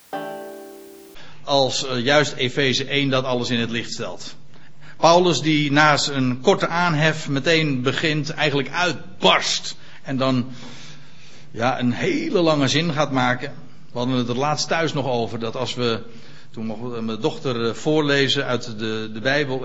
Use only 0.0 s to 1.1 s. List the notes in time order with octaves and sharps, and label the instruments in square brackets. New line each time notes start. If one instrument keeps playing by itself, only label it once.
[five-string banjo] E3 A3 D4 G4